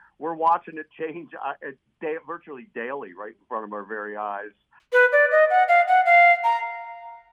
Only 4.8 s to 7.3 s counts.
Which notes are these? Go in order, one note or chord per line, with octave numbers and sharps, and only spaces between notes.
B4
D5
D#5
F#5
F5
F#5
F5
A#5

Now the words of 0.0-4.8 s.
we're watching it change uh, day, virtually daily, right in front of our very eyes.